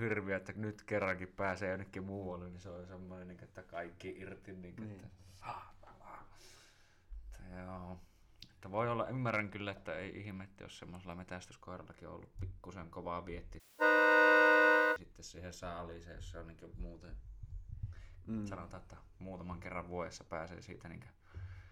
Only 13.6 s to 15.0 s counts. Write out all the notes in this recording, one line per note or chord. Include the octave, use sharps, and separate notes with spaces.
D#4 B4 C5 A#5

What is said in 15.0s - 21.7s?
sitten siihen saaliiseen, jos se on niin muuten, mm. sanotaan, että muutaman kerran vuodessa pääsee siitä niin